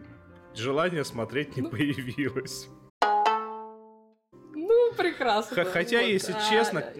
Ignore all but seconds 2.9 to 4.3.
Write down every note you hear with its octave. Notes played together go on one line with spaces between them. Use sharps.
G#3 G#4
A3 A4